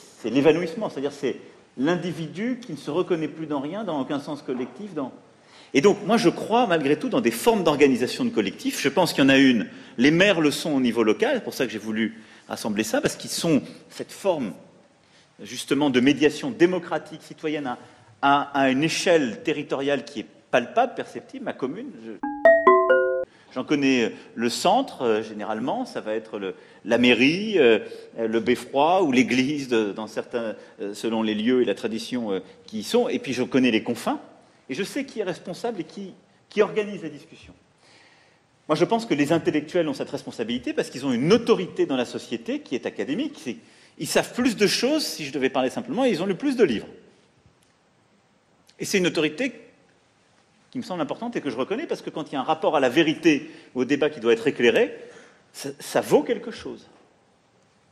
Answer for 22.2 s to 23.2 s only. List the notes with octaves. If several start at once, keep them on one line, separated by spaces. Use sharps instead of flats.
D4
E5
F#4
C5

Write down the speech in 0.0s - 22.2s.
l'évanouissement, c'est-à-dire c'est l'individu qui ne se reconnaît plus dans rien, dans aucun sens collectif. Et donc moi je crois malgré tout dans des formes d'organisation de collectif. Je pense qu'il y en a une, les maires le sont au niveau local, c'est pour ça que j'ai voulu rassembler ça, parce qu'ils sont cette forme justement de médiation démocratique, citoyenne, à une échelle territoriale qui est palpable, perceptible, ma commune.